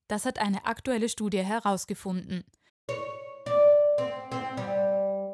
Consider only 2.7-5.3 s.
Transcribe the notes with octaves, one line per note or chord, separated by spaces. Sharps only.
C#5
D5
C4
C4
G3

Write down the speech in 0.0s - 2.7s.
Das hat eine aktuelle Studie herausgefunden.